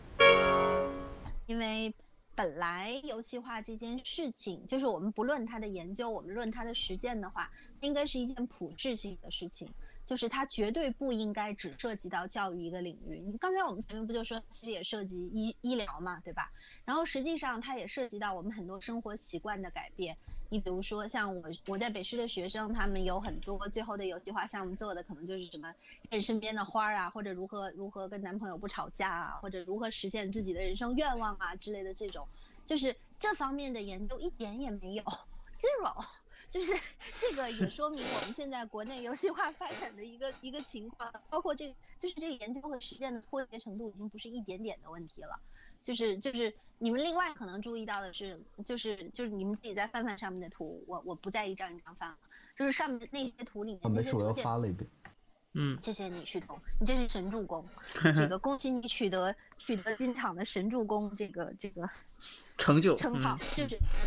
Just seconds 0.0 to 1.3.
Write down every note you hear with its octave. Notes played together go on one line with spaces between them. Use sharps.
F#2 C#3 F#3 A#4 C#5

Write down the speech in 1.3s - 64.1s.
因为本来游戏化这件事情，就是我们不论它的研究，我们论它的实践的话，应该是一件普世性的事情。就是它绝对不应该只涉及到教育一个领域。你刚才我们前面不就说，其实也涉及医医疗嘛，对吧？然后实际上它也涉及到我们很多生活习惯的改变。你比如说像我，我在北师的学生，他们有很多最后的有计划项目做的，可能就是什么认身边的花儿啊，或者如何如何跟男朋友不吵架啊，或者如何实现自己的人生愿望啊之类的这种。就是这方面的研究一点也没有，zero。就是这个也说明我们现在国内游戏化发展的一个一个情况，包括这个就是这个研究和实践的脱节程度已经不是一点点的问题了。就是就是你们另外可能注意到的是，就是就是你们自己在翻翻上面的图，我我不再一张一张翻了，就是上面那些图里面那些图片。发了一遍。嗯，谢谢你，旭东，你真是神助攻。这个恭喜你取得取得进场的神助攻，这个这个成就称号，就是